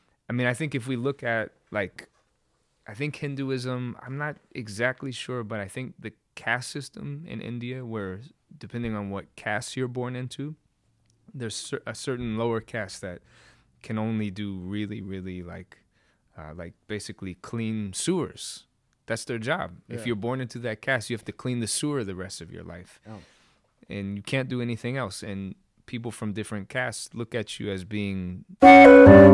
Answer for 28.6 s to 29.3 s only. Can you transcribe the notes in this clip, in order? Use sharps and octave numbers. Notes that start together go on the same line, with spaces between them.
C#4 F#5
B4
G2 D5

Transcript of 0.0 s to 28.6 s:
I mean, I think if we look at like, I think Hinduism, I'm not exactly sure, but I think the caste system in India, where depending on what caste you're born into, there's a certain lower caste that can only do really, really like, uh, like basically clean sewers. That's their job. Yeah. If you're born into that caste, you have to clean the sewer the rest of your life, Oh. and you can't do anything else. And people from different castes look at you as being